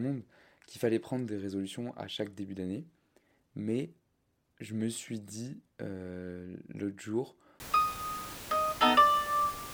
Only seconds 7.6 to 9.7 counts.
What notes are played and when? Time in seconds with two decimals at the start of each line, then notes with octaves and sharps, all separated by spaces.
7.74 D#6
8.51 D#5
8.81 B3 D#4 A4
8.97 D5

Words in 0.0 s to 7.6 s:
monde, qu'il fallait prendre des résolutions à chaque début d'année. Mais je me suis dit l'autre jour,